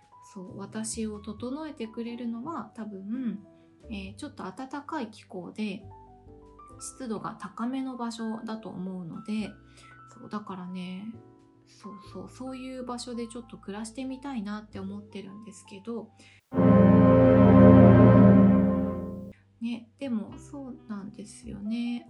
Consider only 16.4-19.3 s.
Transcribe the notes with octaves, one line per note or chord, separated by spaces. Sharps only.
A#1 F2 A#2 F3 G3 C4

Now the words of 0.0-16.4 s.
そう、私を整えてくれるのは多分、えー、ちょっと暖かい気候で湿度が高めの場所だと思うので、そう、だからね、そうそう。そういう場所でちょっと暮らしてみたいなって思ってるんですけど